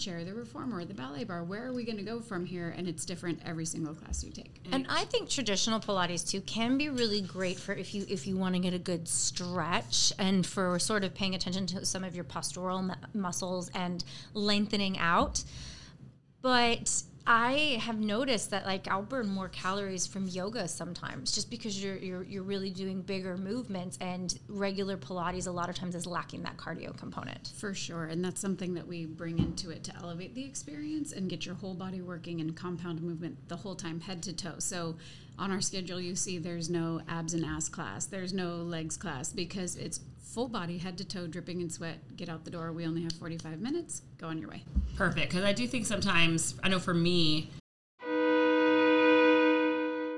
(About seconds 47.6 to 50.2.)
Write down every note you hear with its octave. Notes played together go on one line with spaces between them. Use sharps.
D#4 B4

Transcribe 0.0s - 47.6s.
chair, or the reformer, or the ballet bar? Where are we going to go from here? And it's different every single class you take. And I think traditional Pilates too can be really great for if you if you want to get a good stretch and for sort of paying attention to some of your postural mu- muscles and lengthening out. But I have noticed that like I'll burn more calories from yoga sometimes just because you're you're you're really doing bigger movements and regular Pilates a lot of times is lacking that cardio component. For sure. And that's something that we bring into it to elevate the experience and get your whole body working in compound movement the whole time, head to toe. So on our schedule, you see there's no abs and ass class, there's no legs class because it's full body, head to toe, dripping in sweat. Get out the door. We only have 45 minutes. Go on your way. Perfect. Because I do think sometimes, I know for me,